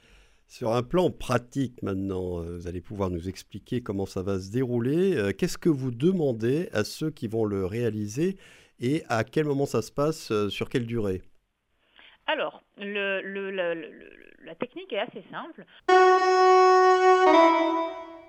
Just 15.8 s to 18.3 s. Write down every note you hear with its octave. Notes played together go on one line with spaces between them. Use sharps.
F#4
F#4
D#4
E4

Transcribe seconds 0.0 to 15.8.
Sur un plan pratique maintenant, euh, vous allez pouvoir nous expliquer comment ça va se dérouler. Euh, qu'est-ce que vous demandez à ceux qui vont le réaliser et à quel moment ça se passe, euh, sur quelle durée? Alors, la technique est assez simple.